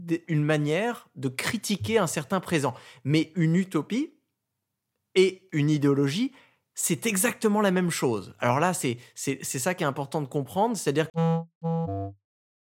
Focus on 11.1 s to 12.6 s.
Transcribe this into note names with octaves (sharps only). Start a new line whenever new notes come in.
E3
E3
G2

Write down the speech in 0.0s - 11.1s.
une manière de critiquer un certain présent. Mais une utopie et une idéologie, c'est exactement la même chose. Alors là, c'est c'est ça qui est important de comprendre, c'est-à-dire